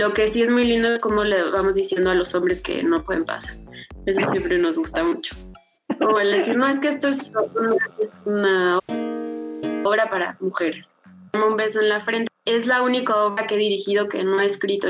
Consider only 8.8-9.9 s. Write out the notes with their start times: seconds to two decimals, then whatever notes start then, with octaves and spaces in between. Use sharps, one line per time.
8.89 A#3 D#4 G#4
9.63 A#3 D#4 G#4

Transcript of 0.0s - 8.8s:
lo que sí es muy lindo es como le vamos diciendo a los hombres que no pueden pasar. Eso siempre nos gusta mucho. Como el decir, no, es que esto es una,